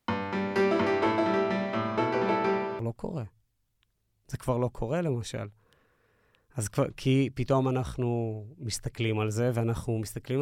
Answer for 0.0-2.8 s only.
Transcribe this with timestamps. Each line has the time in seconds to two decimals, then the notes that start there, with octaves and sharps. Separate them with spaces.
0.08 G2
0.33 G3
0.56 G3 G4
0.71 E4
0.79 G2
0.86 G4
1.02 A2 E4 A4
1.18 E4
1.26 G3
1.34 G4
1.50 G3
1.73 A2
1.97 B2 E4 A4
2.12 G4 B4
2.21 G3
2.28 E4 A4
2.44 G3 G4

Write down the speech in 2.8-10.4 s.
לא קורה. זה כבר לא קורה, למשל. אז כבר, כי פתאום אנחנו מסתכלים על זה, ואנחנו מסתכלים